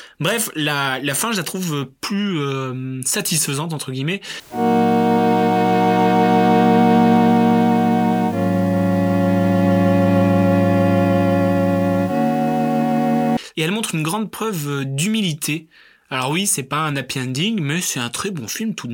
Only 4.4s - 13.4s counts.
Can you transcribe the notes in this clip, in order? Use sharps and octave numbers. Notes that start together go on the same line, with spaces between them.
A#2 F#3 A#3 D#4 F#4
G#2 F#3 C#4 F4
D#3 A#3 C#4 F#4